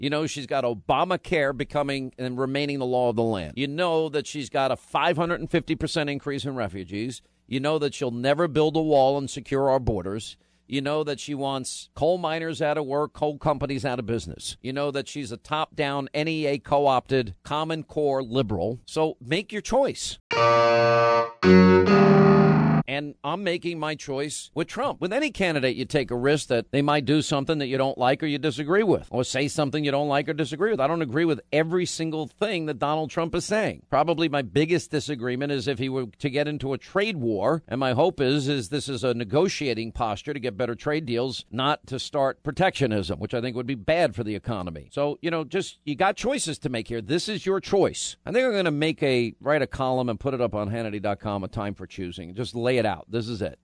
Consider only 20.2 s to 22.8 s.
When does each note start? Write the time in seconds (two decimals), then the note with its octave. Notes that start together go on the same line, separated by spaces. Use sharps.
20.32 A#4 D5
21.44 F#2 F#3
21.87 D#2 G3 G#3